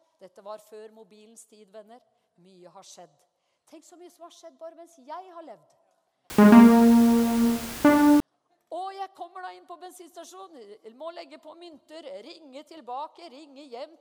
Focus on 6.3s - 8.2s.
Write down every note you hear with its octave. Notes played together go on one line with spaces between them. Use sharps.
G#3
A#3
D4